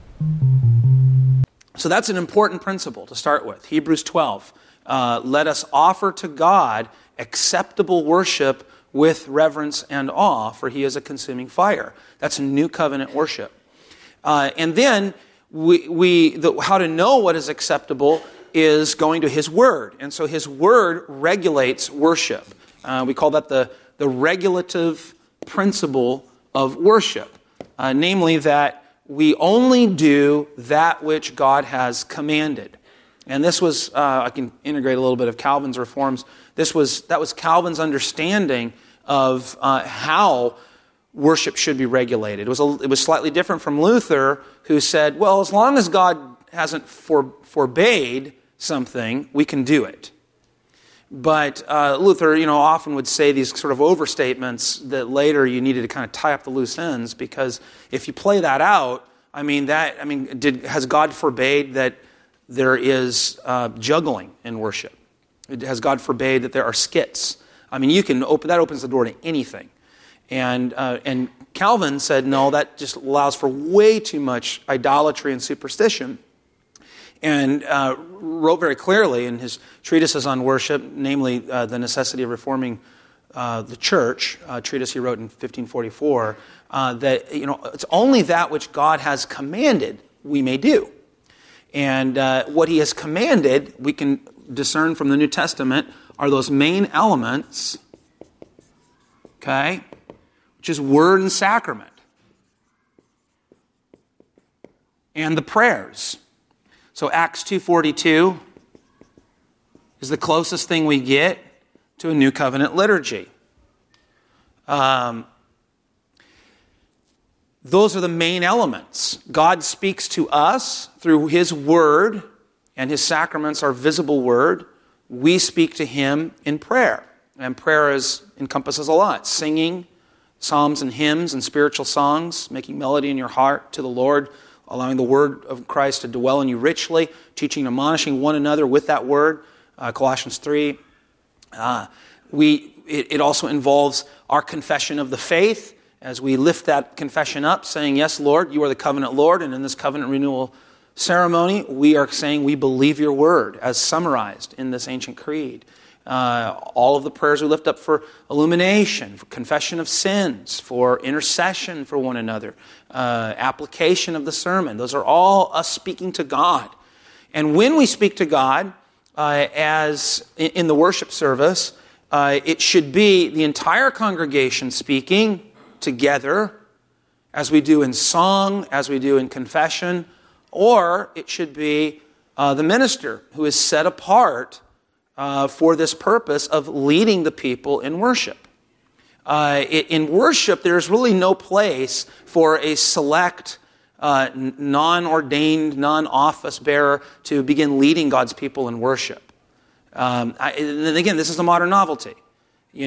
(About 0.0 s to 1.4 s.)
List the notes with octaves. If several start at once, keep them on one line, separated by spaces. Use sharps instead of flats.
D#3
C3
A#2
C3